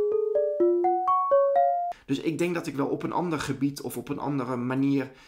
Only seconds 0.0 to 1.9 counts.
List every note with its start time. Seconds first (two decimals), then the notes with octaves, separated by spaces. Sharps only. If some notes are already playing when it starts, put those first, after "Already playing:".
Already playing: G#4
0.12 A4
0.35 D5
0.60 F4
0.84 F#5
1.08 C#6
1.31 C#5
1.56 F5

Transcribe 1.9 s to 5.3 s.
Dus ik denk dat ik wel op een ander gebied of op een andere manier